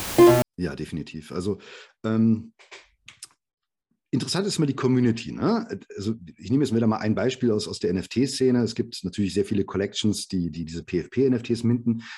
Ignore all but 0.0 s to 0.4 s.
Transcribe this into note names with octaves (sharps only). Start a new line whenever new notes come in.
F4
B2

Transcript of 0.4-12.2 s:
Ja, definitiv. Also ähm, interessant ist immer die Community. Ne? Also ich nehme jetzt wieder mal ein Beispiel aus, aus der NFT-Szene. Es gibt natürlich sehr viele Collections, die, die diese PFP-NFTs minten.